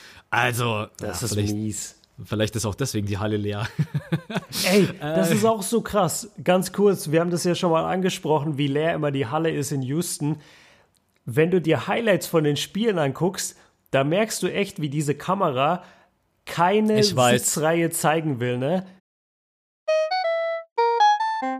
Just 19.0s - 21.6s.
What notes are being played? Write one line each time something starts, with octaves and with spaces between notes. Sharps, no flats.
D#5
F#5
E5
A#4
G#5
A5
C4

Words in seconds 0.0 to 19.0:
Also, das ja, ist mies. Vielleicht ist auch deswegen die Halle leer. Ey, das ist auch so krass. Ganz kurz, wir haben das ja schon mal angesprochen, wie leer immer die Halle ist in Houston. Wenn du dir Highlights von den Spielen anguckst, da merkst du echt, wie diese Kamera keine Sitzreihe zeigen will, ne?